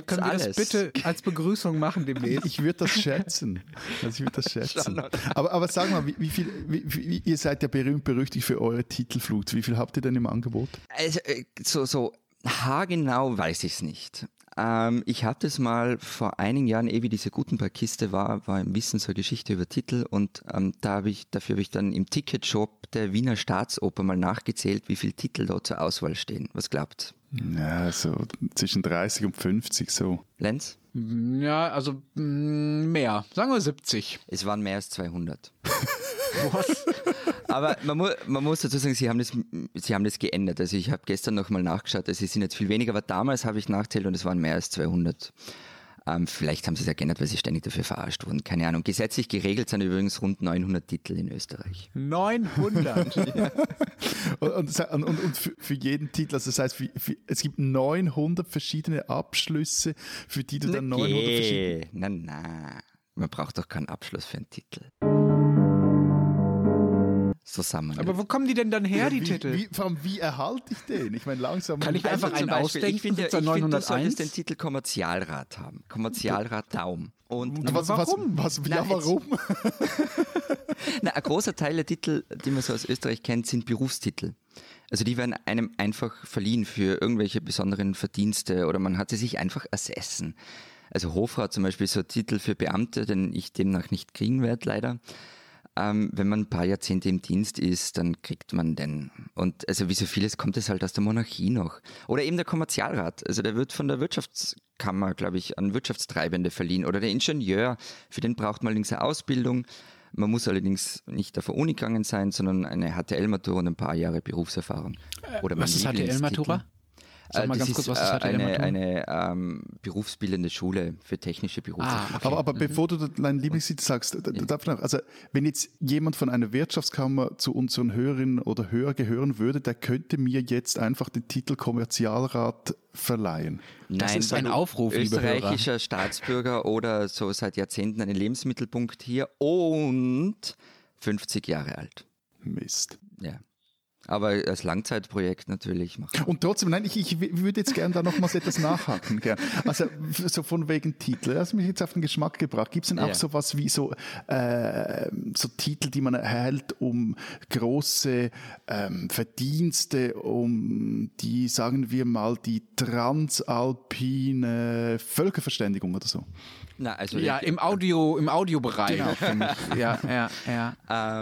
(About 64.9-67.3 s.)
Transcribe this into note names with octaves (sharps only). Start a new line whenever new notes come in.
D3 G#3
D3
G2
D3
D3
G2
G2 G#3
G2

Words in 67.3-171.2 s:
So sagen wir Aber wo kommen die denn dann her, die wie, Titel? Wie, vor allem, wie erhalte ich den? Ich meine, langsam... Kann ich einfach einen zum Beispiel, ausdenken, ich finde, ich sitzt da finde, du 901? solltest den Titel Kommerzialrat haben. Kommerzialrat Daum. Und Und was, warum? Was, was, ja, warum? Na, ein großer Teil der Titel, die man so aus Österreich kennt, sind Berufstitel. Also die werden einem einfach verliehen für irgendwelche besonderen Verdienste oder man hat sie sich einfach ersessen. Also Hofrat zum Beispiel ist so ein Titel für Beamte, den ich demnach nicht kriegen werde, leider. Ähm, wenn man ein paar Jahrzehnte im Dienst ist, dann kriegt man den. Und also wie so vieles kommt es halt aus der Monarchie noch. Oder eben der Kommerzialrat. Also der wird von der Wirtschaftskammer, glaube ich, an Wirtschaftstreibende verliehen. Oder der Ingenieur, für den braucht man allerdings eine Ausbildung. Man muss allerdings nicht auf der Uni gegangen sein, sondern eine HTL-Matura und ein paar Jahre Berufserfahrung. Oder was ist HTL-Matura? Sag mal Äh, ganz das kurz, ist was ist äh, eine, HTL-Matura? eine ähm, berufsbildende Schule für technische Berufe. Ah, okay. Aber, aber bevor du deinen Lieblingstitel sagst, da- darf ich noch, also wenn jetzt jemand von einer Wirtschaftskammer zu unseren Hörerinnen oder Hörer gehören würde, der könnte mir jetzt einfach den Titel Kommerzialrat verleihen. Das Nein, ist weil ein Aufruf, liebe Hörer. österreichischer Staatsbürger oder so seit Jahrzehnten einen Lebensmittelpunkt hier und 50 Jahre alt. Mist. Ja. Aber als Langzeitprojekt natürlich machen. Und trotzdem, nein, ich, ich würde jetzt gern da nochmals etwas nachhaken. Gern. Also so von wegen Titel. Das hat mich jetzt auf den Geschmack gebracht. Gibt es denn auch Ja. sowas wie so, äh, so Titel, die man erhält, um große ähm, Verdienste, um die, sagen wir mal, die transalpine Völkerverständigung oder so? Na, also Ja, im Audio, im Audiobereich. ich. Ja, ja, ja.